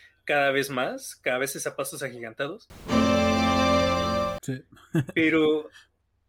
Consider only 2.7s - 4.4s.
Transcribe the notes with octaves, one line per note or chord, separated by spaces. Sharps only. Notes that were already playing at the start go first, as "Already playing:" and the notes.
F2 A2 C4 C5 D5 D6